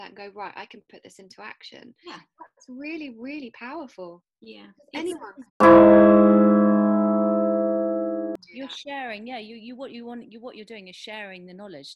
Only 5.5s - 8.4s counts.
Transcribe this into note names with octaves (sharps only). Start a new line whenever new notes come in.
G#2 E4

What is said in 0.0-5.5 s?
that and go right i can put this into action. Yeah. That's really really powerful. Yeah. Anyone